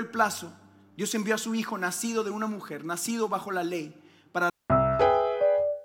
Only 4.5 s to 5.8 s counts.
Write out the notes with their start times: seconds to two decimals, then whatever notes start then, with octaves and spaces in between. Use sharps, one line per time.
4.70 C2 E5 E6
4.99 G#4 B4 G5
5.41 D5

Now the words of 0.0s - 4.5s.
el plazo, Dios envió a su Hijo nacido de una mujer, nacido bajo la ley, para